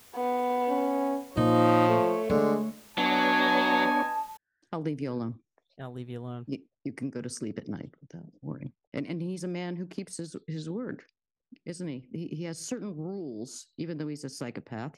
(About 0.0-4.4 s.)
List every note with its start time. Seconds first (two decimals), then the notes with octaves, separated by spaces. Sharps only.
0.17 B3
0.69 C#4
1.37 A#2 F3 D#4 C#5
1.88 A3
2.30 D3 G#3 A3
2.98 F#3 B3 D4 B4 C#5 D#5 G#5 A5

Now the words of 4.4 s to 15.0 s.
I'll leave you alone. I'll leave you alone. You, you can go to sleep at night without worrying. And and he's a man who keeps his his word, isn't he? He, he has certain rules, even though he's a psychopath.